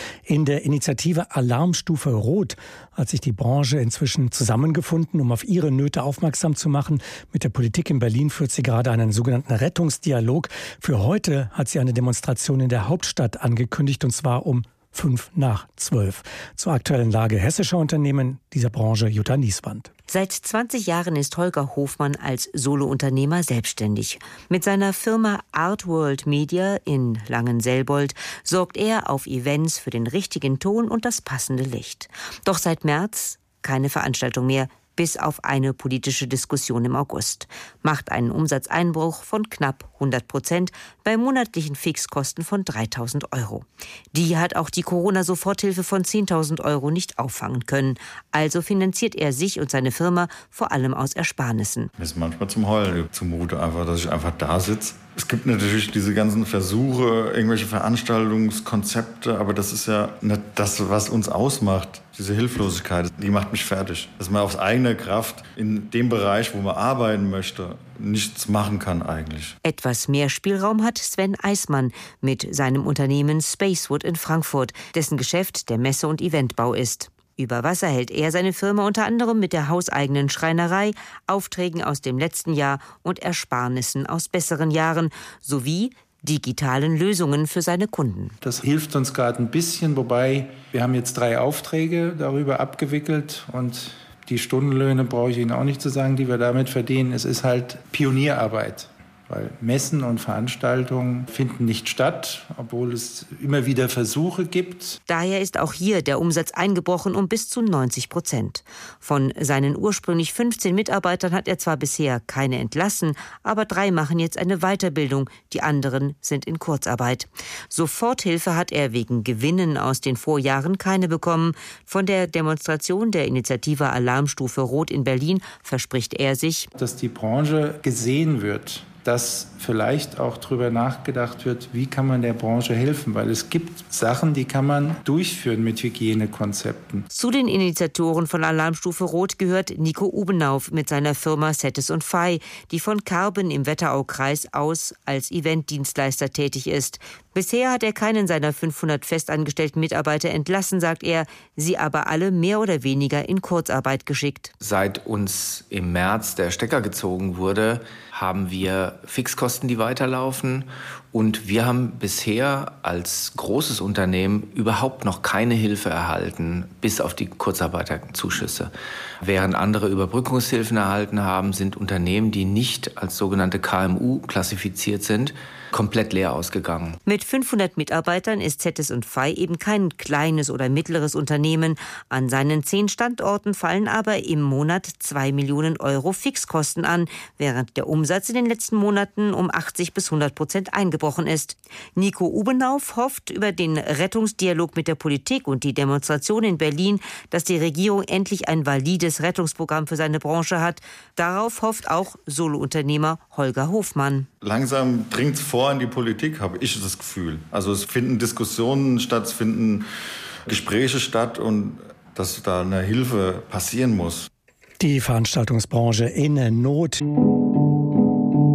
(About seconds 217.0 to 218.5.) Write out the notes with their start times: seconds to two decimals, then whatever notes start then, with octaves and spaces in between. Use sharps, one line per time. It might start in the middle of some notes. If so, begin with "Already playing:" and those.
Already playing: D3
217.17 G#3 B3
217.55 D3
217.95 G#3 B3
218.34 D3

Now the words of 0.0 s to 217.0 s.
In der Initiative Alarmstufe Rot hat sich die Branche inzwischen zusammengefunden, um auf ihre Nöte aufmerksam zu machen. Mit der Politik in Berlin führt sie gerade einen sogenannten Rettungsdialog. Für heute hat sie eine Demonstration in der Hauptstadt Stadt angekündigt, und zwar um fünf nach zwölf. Zur aktuellen Lage hessischer Unternehmen dieser Branche Jutta Nieswand. Seit 20 Jahren ist Holger Hofmann als Solounternehmer selbstständig. Mit seiner Firma Art World Media in Langenselbold sorgt er auf Events für den richtigen Ton und das passende Licht. Doch seit März keine Veranstaltung mehr, bis auf eine politische Diskussion im August, macht einen Umsatzeinbruch von knapp 100 Prozent bei monatlichen Fixkosten von 3000 Euro. Die hat auch die Corona-Soforthilfe von 10.000 Euro nicht auffangen können. Also finanziert er sich und seine Firma vor allem aus Ersparnissen. Mir ist manchmal zum Heulen zumute, einfach, dass ich einfach da sitze. Es gibt natürlich diese ganzen Versuche, irgendwelche Veranstaltungskonzepte, aber das ist ja nicht das, was uns ausmacht. Diese Hilflosigkeit, die macht mich fertig. Dass man aus eigener Kraft in dem Bereich, wo man arbeiten möchte, nichts machen kann eigentlich. Etwas mehr Spielraum hat Sven Eismann mit seinem Unternehmen Spacewood in Frankfurt, dessen Geschäft der Messe- und Eventbau ist. Über Wasser hält er seine Firma unter anderem mit der hauseigenen Schreinerei, Aufträgen aus dem letzten Jahr und Ersparnissen aus besseren Jahren sowie digitalen Lösungen für seine Kunden. Das hilft uns gerade ein bisschen, wobei wir haben jetzt drei Aufträge darüber abgewickelt und die Stundenlöhne brauche ich Ihnen auch nicht zu sagen, die wir damit verdienen. Es ist halt Pionierarbeit weil Messen und Veranstaltungen finden nicht statt, obwohl es immer wieder Versuche gibt. Daher ist auch hier der Umsatz eingebrochen um bis zu 90 Prozent. Von seinen ursprünglich 15 Mitarbeitern hat er zwar bisher keine entlassen, aber drei machen jetzt eine Weiterbildung, die anderen sind in Kurzarbeit. Soforthilfe hat er wegen Gewinnen aus den Vorjahren keine bekommen. Von der Demonstration der Initiative Alarmstufe Rot in Berlin verspricht er sich, dass die Branche gesehen wird dass vielleicht auch darüber nachgedacht wird, wie kann man der Branche helfen, weil es gibt Sachen, die kann man durchführen mit Hygienekonzepten. Zu den Initiatoren von Alarmstufe Rot gehört Nico Ubenauf mit seiner Firma Settes und Fei, die von Karben im Wetteraukreis aus als Eventdienstleister tätig ist. Bisher hat er keinen seiner 500 festangestellten Mitarbeiter entlassen, sagt er, sie aber alle mehr oder weniger in Kurzarbeit geschickt. Seit uns im März der Stecker gezogen wurde, haben wir Fixkosten, die weiterlaufen. Und wir haben bisher als großes Unternehmen überhaupt noch keine Hilfe erhalten, bis auf die Kurzarbeiterzuschüsse. Während andere Überbrückungshilfen erhalten haben, sind Unternehmen, die nicht als sogenannte KMU klassifiziert sind, komplett leer ausgegangen. Mit 500 Mitarbeitern ist ZS und FI eben kein kleines oder mittleres Unternehmen. An seinen zehn Standorten fallen aber im Monat zwei Millionen Euro Fixkosten an, während der Umsatz in den letzten Monaten um 80 bis 100 Prozent eingebrochen ist. Nico Ubenauf hofft über den Rettungsdialog mit der Politik und die Demonstration in Berlin, dass die Regierung endlich ein valides Rettungsprogramm für seine Branche hat. Darauf hofft auch Solounternehmer Holger Hofmann. Langsam dringt es vor vor in die Politik, habe ich das Gefühl. Also es finden Diskussionen statt, es finden Gespräche statt und dass da eine Hilfe passieren muss. Die Veranstaltungsbranche in Not.